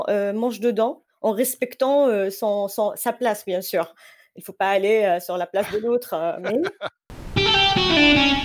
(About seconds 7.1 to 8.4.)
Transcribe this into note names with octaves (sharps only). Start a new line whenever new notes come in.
G4
A4
G4
F#4
E4
D4
C#4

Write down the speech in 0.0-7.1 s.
euh, mange dedans en respectant son, sa place, bien sûr. Il faut pas aller sur la place de l'autre, mais,